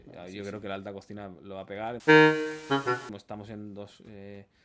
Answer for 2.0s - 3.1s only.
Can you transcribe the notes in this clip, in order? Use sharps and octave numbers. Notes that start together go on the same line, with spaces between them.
D#3
C#3
B2